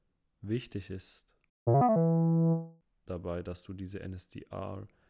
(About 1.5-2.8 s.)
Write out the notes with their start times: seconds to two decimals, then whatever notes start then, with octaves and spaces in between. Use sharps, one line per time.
1.67 A#2
1.74 C#3
1.81 B3
1.89 A3
1.96 E3